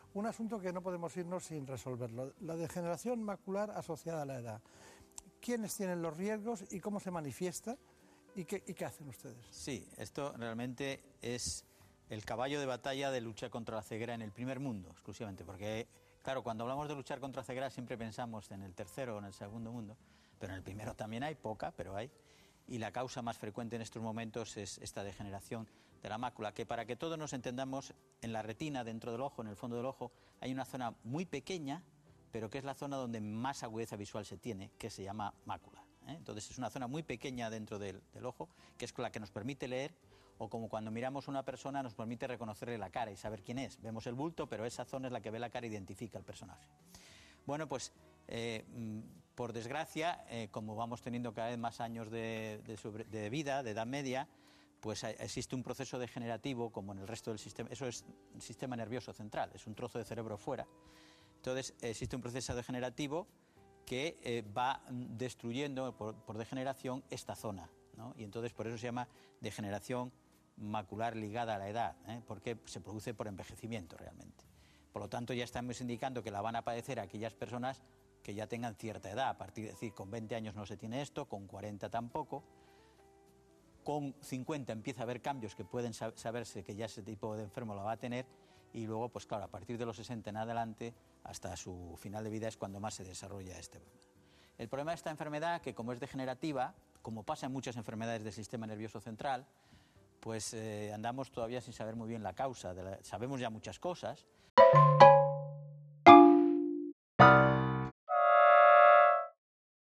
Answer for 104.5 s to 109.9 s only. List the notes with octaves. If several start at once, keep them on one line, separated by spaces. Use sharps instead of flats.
C5 C#5 E5 B5
D3 C6
C#5 G#5 B5
D4 F4 F5 G#5 D6
C2 D5 F#5 B5 D#6 F6
C#5 D5 E5 F5 D#6